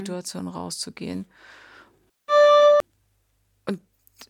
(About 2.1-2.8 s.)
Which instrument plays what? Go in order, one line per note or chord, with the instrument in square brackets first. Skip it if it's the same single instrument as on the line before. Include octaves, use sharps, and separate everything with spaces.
[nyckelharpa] D5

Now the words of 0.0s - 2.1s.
Situation rauszugehen.